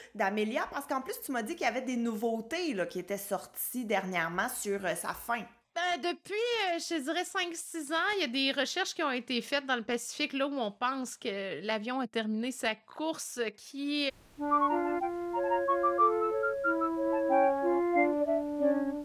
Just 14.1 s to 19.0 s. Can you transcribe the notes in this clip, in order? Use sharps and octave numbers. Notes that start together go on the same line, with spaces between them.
D4
D6
C#6
F4 A#5
A5
F4 G5
C#5 A#5
A5
A#5
F4 C#6
D6
A4 D6
E6
C#5
F6
E4 F6
E6
C#5
A5
C#4 G5
F4
D4 F5
D5
D4 E5
C#4 D5